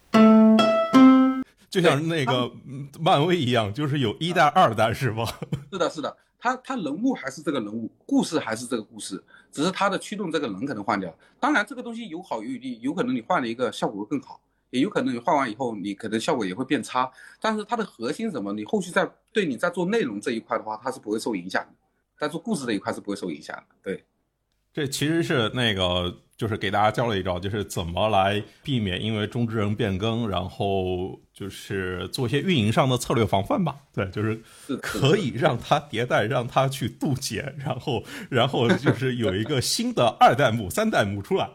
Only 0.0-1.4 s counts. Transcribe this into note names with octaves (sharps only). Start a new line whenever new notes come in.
A3
E5
C4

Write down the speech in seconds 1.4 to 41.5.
就像那个漫威一样，就是有一代、二代是吗？是的，是的，他他人物还是这个人物，故事还是这个故事，只是他的驱动这个人可能换掉。当然，这个东西有好有利，有可能你换了一个效果会更好，也有可能你换完以后你可能效果也会变差。但是它的核心什么？你后续在对你在做内容这一块的话，它是不会受影响的，在做故事这一块是不会受影响的。对，这其实是那个。就是给大家教了一招，就是怎么来避免因为中之人变更，然后就是做一些运营上的策略防范吧。对，就是可以让它迭代，让它去渡劫，然后然后就是有一个新的二代目、三代目出来。